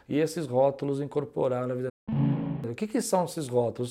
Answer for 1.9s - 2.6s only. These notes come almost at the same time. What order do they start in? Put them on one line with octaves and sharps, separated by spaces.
A3 C#3 C#4 E3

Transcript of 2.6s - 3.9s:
O que, que são esses rótulos?